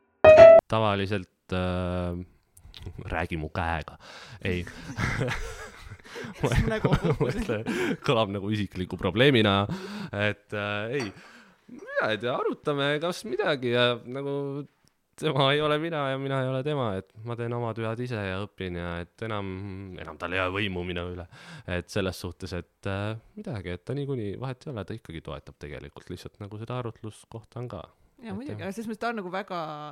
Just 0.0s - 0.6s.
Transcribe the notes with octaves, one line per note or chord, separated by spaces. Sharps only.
D#5
E5